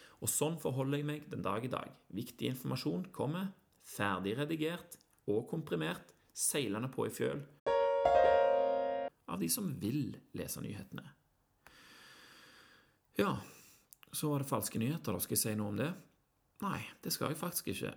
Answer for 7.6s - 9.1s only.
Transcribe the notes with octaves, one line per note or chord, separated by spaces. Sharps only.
A#4 C#5
C#5 F5
C5 D#5
A#4 C#5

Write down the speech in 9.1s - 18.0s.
av de som vil lese nyhetene. Ja, så var det falske nyheter, da. Skal jeg si noe om det? Nei, det skal jeg faktisk ikke.